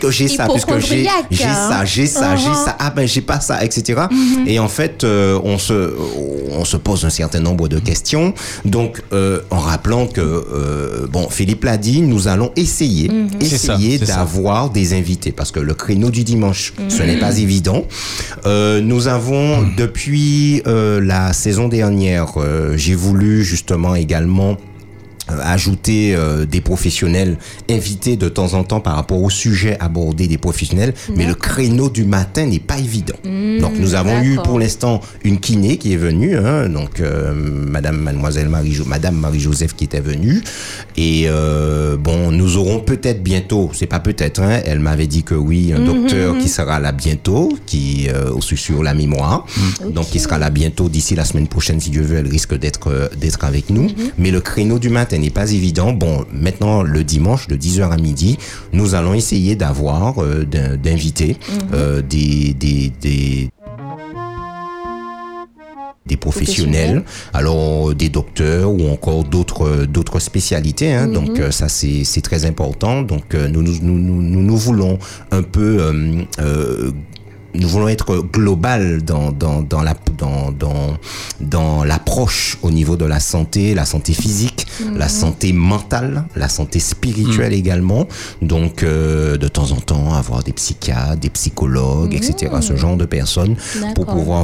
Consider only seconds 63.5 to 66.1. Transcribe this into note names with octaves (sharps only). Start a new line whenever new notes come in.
G#3
A#2
C#3 C#4
D#3
D#4
A#2 F4
F3
A#3
D#4
C#4